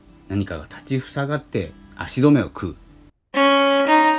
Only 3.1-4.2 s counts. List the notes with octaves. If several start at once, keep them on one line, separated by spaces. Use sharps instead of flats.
C#4
D#4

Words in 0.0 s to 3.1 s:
何かが立ちふさがって足止めを食う。